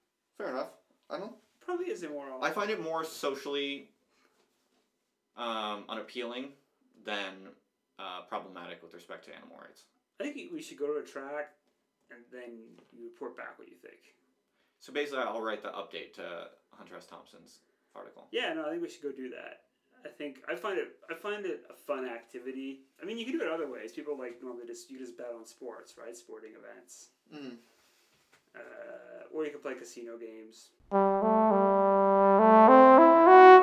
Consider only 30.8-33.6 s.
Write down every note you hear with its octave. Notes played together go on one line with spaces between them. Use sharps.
G3
A3
G3
A3
C4
E4
F#4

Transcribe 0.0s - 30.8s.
Fair enough. I don't. Probably is immoral. I find it more socially um, unappealing than uh, problematic with respect to animal rights. I think we should go to a track, and then you report back what you think. So basically, I'll write the update to Hunter S. Thompson's article. Yeah, no, I think we should go do that. I think I find it I find it a fun activity. I mean, you can do it other ways. People like normally just you just bet on sports, right? Sporting events. Mm. Uh, or you can play casino games.